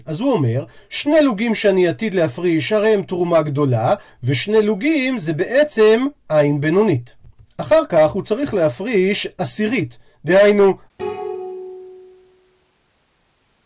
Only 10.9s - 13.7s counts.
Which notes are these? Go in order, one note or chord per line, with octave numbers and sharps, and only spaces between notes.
F#4 G#4